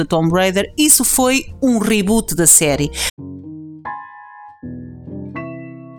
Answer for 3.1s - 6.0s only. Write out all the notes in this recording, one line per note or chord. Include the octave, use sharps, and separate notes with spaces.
F#2 C#3
D#3
G#5 B5 C6 G#6 A6
B1 E2
F2 C3 G3 D4
C3 E3 E5 C#6 B6 E7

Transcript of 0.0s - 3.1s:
Tomb Raider, isso foi um reboot da série.